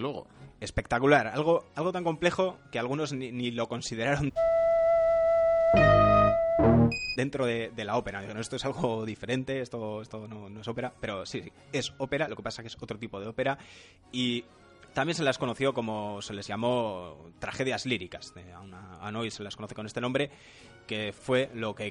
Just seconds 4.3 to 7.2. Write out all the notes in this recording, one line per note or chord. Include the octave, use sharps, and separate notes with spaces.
E5
G#1 D#5
D#2 A#2
D#7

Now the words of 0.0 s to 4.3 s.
luego. Espectacular, algo, algo tan complejo que algunos ni, lo consideraron